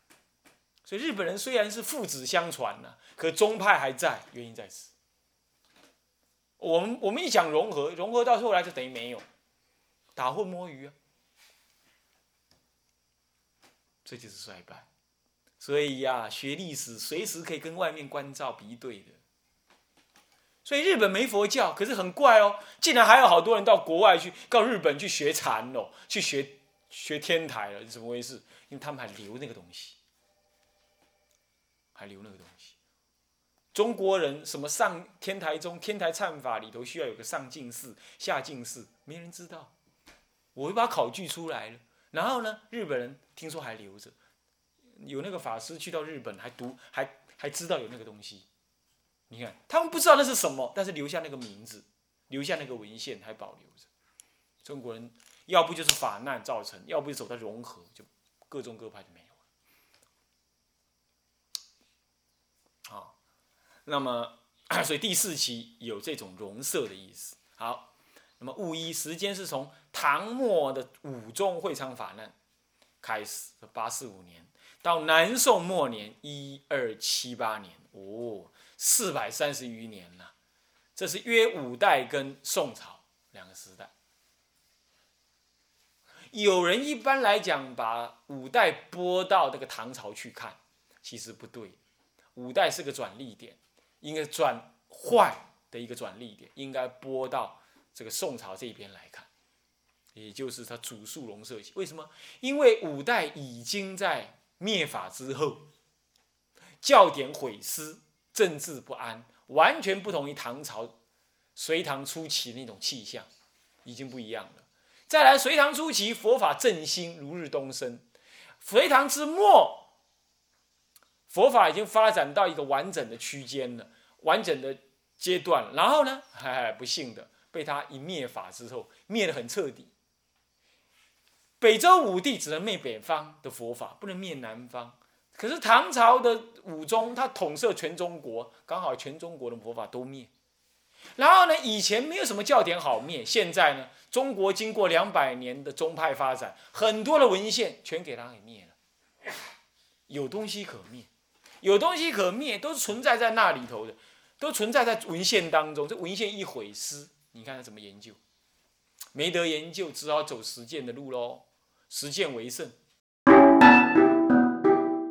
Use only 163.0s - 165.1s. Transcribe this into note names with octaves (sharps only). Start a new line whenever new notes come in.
C#4 E4 G4
B3 A5
E4 G4
B3
E4 G4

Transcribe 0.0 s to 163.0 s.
所以日本人虽然是父子相传呐，可宗派还在，原因在此。我们我们一讲融合，融合到后来就等于没有，打混摸鱼啊，这就是衰败。所以呀，学历史随时可以跟外面关照比对的。所以日本没佛教，可是很怪哦，竟然还有好多人到国外去，到日本去学禅哦，去学学天台了，怎么回事？因为他们还留那个东西。还留那个东西，中国人什么上天台宗、天台忏法里头需要有个上进士、下进士，没人知道。我会把考据出来了，然后呢，日本人听说还留着，有那个法师去到日本还读，还还知道有那个东西。你看，他们不知道那是什么，但是留下那个名字，留下那个文献还保留着。中国人要不就是法难造成，要不就走到融合，就各宗各派就没。那么，所以第四期有这种融色的意思。好，那么戊一时间是从唐末的武宗会昌法难开始，八四五年到南宋末年一二七八年，哦，四百三十余年了。这是约五代跟宋朝两个时代。有人一般来讲把五代拨到这个唐朝去看，其实不对，五代是个转捩点。应该转坏的一个转力点，应该拨到这个宋朝这边来看，也就是它主述龙社期。为什么？因为五代已经在灭法之后，教典毁失，政治不安，完全不同于唐朝、隋唐初期那种气象，已经不一样了。再来，隋唐初期佛法振兴，如日东升；隋唐之末。佛法已经发展到一个完整的区间了，完整的阶段。然后呢，哎，不幸的被他一灭法之后，灭得很彻底。北周武帝只能灭北方的佛法，不能灭南方。可是唐朝的武宗，他统摄全中国，刚好全中国的佛法都灭。然后呢，以前没有什么教典好灭，现在呢，中国经过两百年的宗派发展，很多的文献全给他给灭了，有东西可灭。有东西可灭，都是存在在那里头的，都存在在文献当中。这文献一毁失，你看他怎么研究？没得研究，只好走实践的路喽。实践为胜，